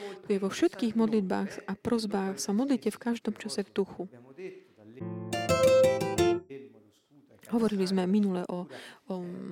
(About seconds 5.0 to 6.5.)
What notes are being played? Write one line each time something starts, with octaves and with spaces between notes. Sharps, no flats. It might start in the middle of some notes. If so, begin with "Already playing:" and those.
Already playing: A2 F3
D5 F5
C5 E5
D5
C5 E5
E4 G4
G4 B4
F4 A4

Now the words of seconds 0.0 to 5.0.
tu je vo všetkých modlitbách a prozbách sa modlite v každom čase v duchu.